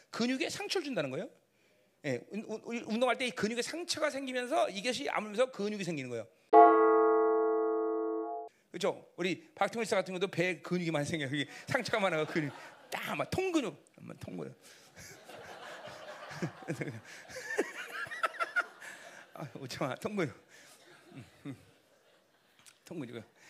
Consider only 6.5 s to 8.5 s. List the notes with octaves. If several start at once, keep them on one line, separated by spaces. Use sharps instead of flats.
E4 A4 B4 F5 G#5 C#6